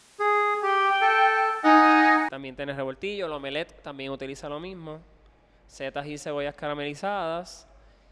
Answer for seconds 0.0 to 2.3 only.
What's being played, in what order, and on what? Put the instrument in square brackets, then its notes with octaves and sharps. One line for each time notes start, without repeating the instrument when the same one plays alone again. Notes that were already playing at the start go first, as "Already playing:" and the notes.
[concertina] G#4
[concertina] G4 [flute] G5
[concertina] A4
[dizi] D#4 [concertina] D#5 F#5 [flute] G#5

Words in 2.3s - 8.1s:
También tiene revoltillo, el omelette también utiliza lo mismo. Setas y cebollas caramelizadas.